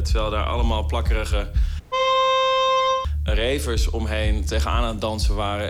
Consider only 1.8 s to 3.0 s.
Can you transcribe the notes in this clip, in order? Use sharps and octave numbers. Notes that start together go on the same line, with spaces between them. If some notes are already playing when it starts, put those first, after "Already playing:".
C5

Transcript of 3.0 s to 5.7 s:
revers omheen tegenaan aan het dansen waren.